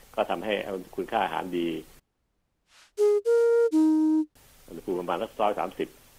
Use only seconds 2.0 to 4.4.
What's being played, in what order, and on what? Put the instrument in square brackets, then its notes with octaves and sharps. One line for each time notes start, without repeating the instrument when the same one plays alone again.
[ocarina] G#4
A#4
D#4